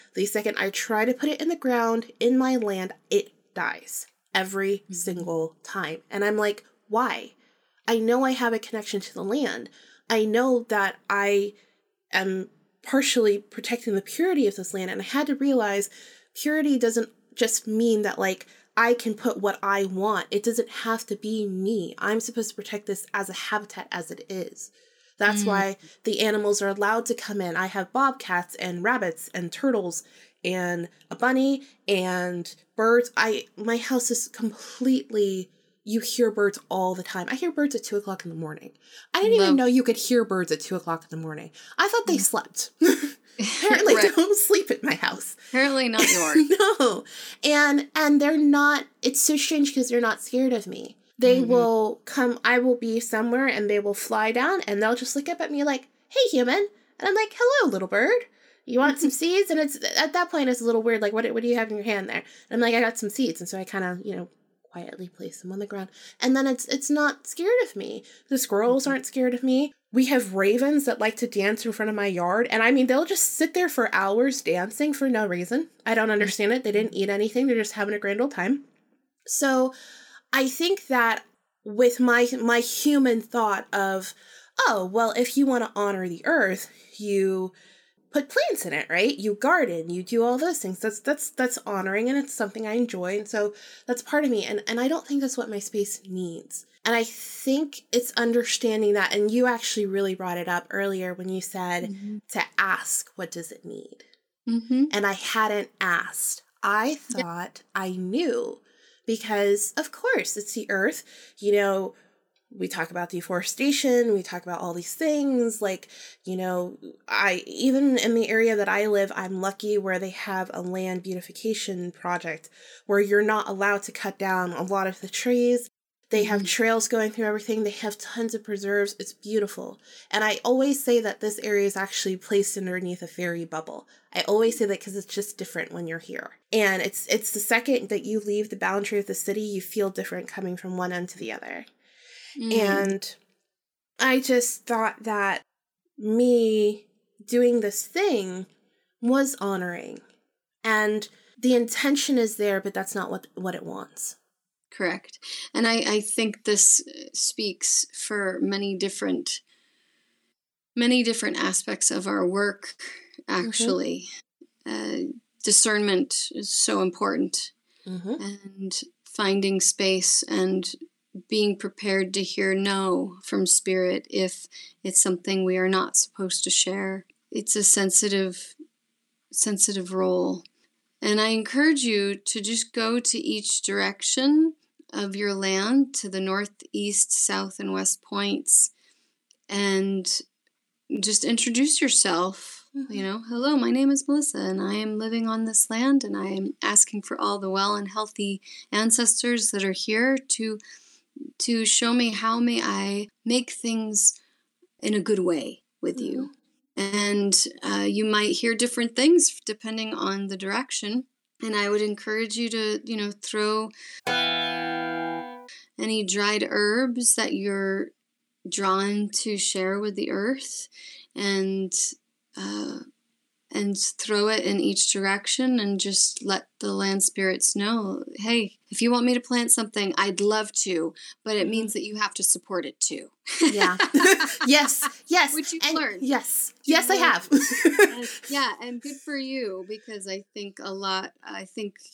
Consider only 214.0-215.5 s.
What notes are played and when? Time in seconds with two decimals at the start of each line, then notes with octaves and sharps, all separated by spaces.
214.07 E3 B3 F5 G5